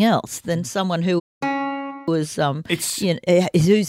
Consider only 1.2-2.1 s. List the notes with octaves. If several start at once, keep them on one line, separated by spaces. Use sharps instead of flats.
C#4